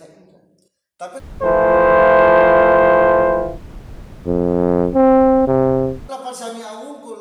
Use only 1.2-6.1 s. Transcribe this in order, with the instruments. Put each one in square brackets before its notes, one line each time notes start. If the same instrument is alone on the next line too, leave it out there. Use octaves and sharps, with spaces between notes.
[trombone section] E3 F3 A3 F4 C5
[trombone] F2
C4
C3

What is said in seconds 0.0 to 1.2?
indra tapi